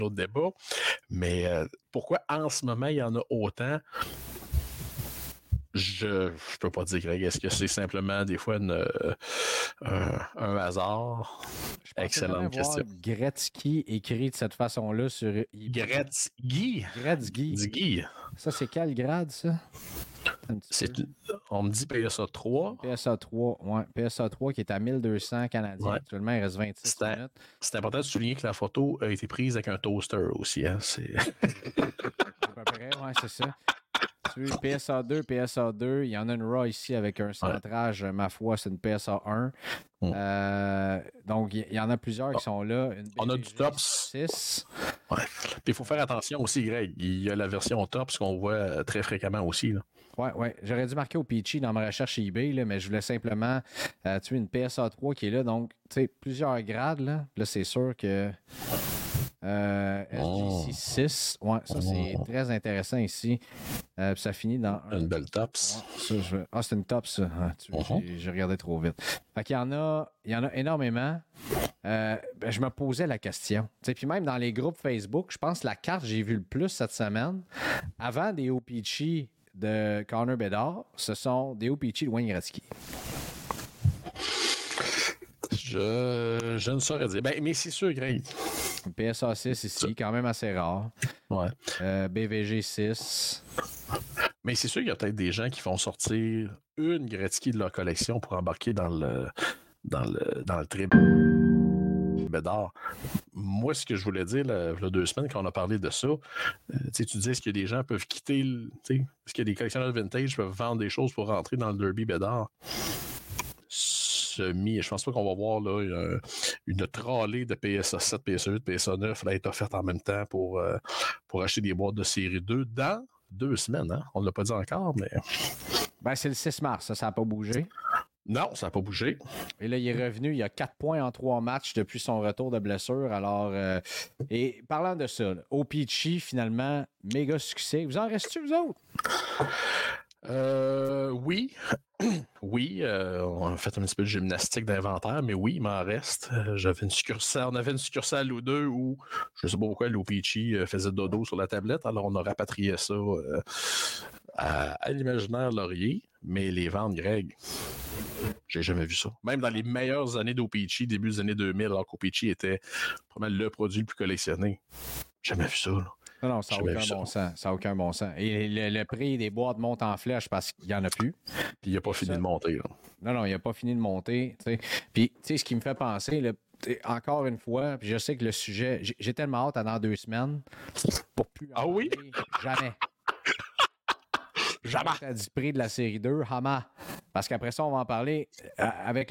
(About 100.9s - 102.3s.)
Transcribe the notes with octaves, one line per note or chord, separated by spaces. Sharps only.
F#1 D#2 G6